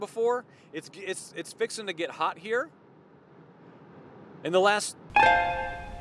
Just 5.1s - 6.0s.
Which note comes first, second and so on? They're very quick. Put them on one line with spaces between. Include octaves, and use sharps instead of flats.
G#5 A5 C5 F5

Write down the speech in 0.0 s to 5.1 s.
before, it's, it's, it's fixing to get hot here. In the last